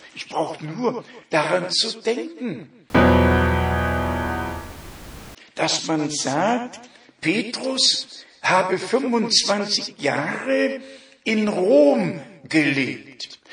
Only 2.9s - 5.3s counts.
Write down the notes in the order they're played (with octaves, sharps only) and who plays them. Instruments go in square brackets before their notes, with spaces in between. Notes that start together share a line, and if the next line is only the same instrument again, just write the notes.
[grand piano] E2 B2 F3 F#3 B3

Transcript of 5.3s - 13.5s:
dass man sagt, Petrus habe 25 Jahre in Rom gelebt.